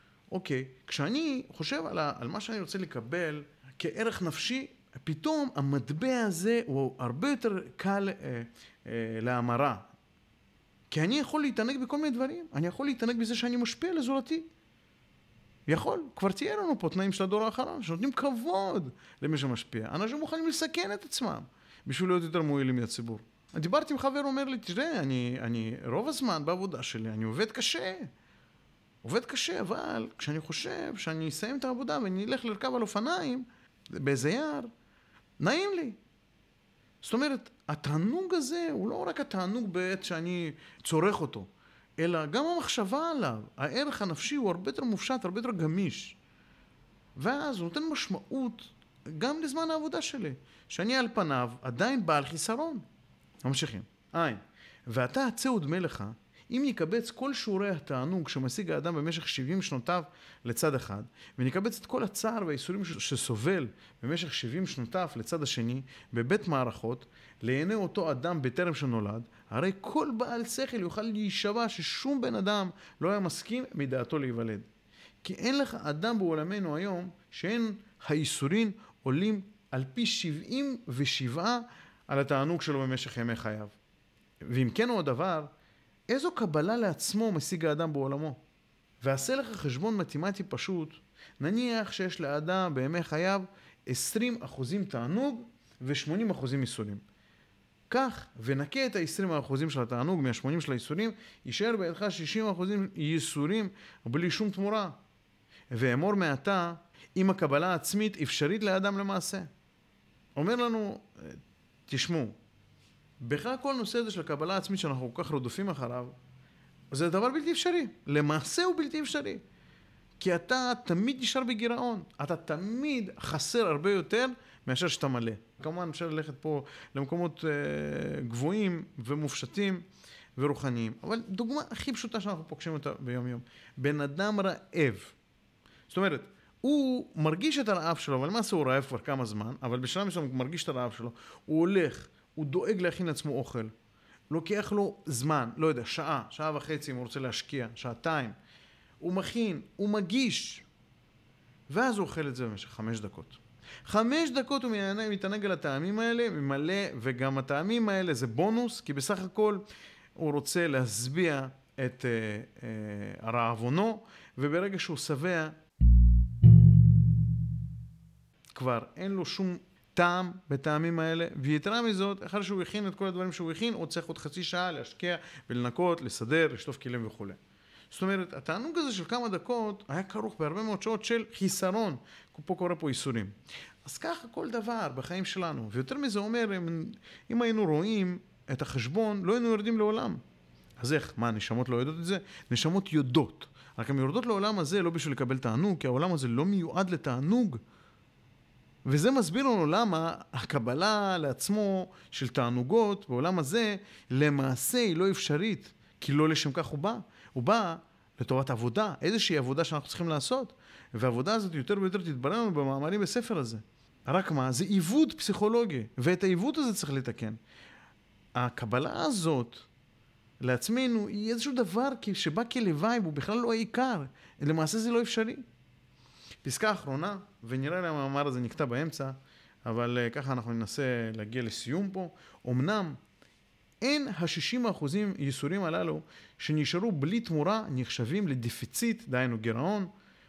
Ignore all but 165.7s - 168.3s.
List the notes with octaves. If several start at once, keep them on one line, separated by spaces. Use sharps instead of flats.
A#1
C#2 A#2 D#3 E3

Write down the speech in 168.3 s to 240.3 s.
כבר אין לו שום טעם בטעמים האלה, ויתרה מזאת, אחרי שהוא הכין את כל הדברים שהוא הכין, הוא צריך עוד חצי שעה להשקיע ולנקות, לסדר, לשטוף כלים וכולי. זאת אומרת, התענוג הזה של כמה דקות היה כרוך בהרבה מאוד שעות של חיסרון. פה קורה פה איסורים. אז ככה כל דבר בחיים שלנו. ויותר מזה אומר, אם, אם היינו רואים את החשבון, לא היינו יורדים לעולם. אז איך? מה, נשמות לא יודעות את זה? נשמות יודעות. רק הן יורדות לעולם הזה לא בשביל לקבל תענוג, כי העולם הזה לא מיועד לתענוג. וזה מסביר לנו למה הקבלה לעצמו של תענוגות בעולם הזה, למעשה היא לא אפשרית, כי לא לשם כך הוא בא. הוא בא לטובת עבודה, איזושהי עבודה שאנחנו צריכים לעשות, והעבודה הזאת יותר ויותר תתברר לנו במאמרים בספר הזה. רק מה, זה עיוות פסיכולוגי, ואת העיוות הזה צריך לתקן. הקבלה הזאת לעצמנו היא איזשהו דבר שבא כלוואי והוא בכלל לא העיקר, למעשה זה לא אפשרי. פסקה אחרונה, ונראה לי המאמר הזה נקטע באמצע, אבל uh, ככה אנחנו ננסה להגיע לסיום פה. אמנם אין ה-60 אחוזים ייסורים הללו שנשארו בלי תמורה נחשבים לדיפיציט, דהיינו גירעון,